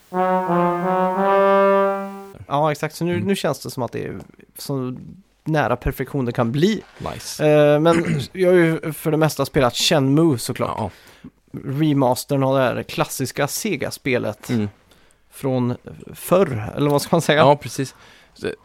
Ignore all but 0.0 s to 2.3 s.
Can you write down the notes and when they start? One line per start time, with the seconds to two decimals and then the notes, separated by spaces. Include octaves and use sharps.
0.14 F#3
0.48 F3
0.83 F#3
1.17 G3